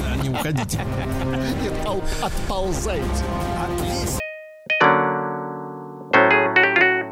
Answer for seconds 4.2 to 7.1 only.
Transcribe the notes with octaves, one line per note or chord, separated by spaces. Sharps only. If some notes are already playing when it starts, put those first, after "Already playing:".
Already playing: D#5
D#5
D3 F#3 A#3 C#4 D5
A2 F#3 A3 C#4 C5
G#4
F#4
G4
F4
F#4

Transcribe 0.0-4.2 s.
а не уходите. Нет, пол- отползайте,